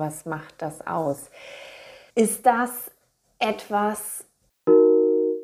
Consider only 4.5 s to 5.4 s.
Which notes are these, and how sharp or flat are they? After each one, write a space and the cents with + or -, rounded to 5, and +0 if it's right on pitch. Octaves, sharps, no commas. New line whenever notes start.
D#4 +5 F#4 +0 A#4 +0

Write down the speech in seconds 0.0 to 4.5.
was macht das aus? Ist das etwas